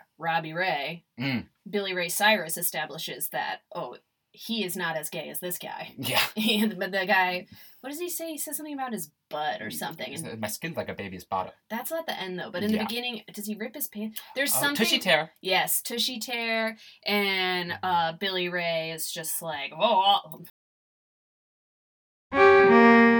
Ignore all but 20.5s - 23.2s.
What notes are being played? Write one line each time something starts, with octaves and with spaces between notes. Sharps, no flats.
C#4 G4
A#3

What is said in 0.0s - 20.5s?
Robbie Ray, Mm. Billy Ray Cyrus establishes that oh, he is not as gay as this guy. Yeah. But the guy, what does he say? He says something about his butt or something, and My skin's like a baby's bottom. that's at the end though. But in Yeah. the beginning, does he rip his pants? There's Oh, something. Tushy tear. Yes, Tushy Tear and uh, Billy Ray is just like, oh, oh.